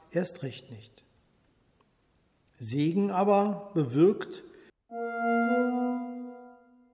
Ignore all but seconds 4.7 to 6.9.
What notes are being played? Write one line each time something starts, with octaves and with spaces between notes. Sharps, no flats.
A#3 F5
B3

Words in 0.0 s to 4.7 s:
erst recht nicht. Segen aber bewirkt,